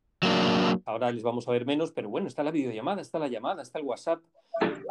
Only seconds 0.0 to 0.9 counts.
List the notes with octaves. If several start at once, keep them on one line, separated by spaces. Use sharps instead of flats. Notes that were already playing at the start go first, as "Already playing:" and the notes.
F#3 A#3 D4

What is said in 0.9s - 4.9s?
Ahora les vamos a ver menos, pero bueno, está la videollamada, está la llamada, está el WhatsApp.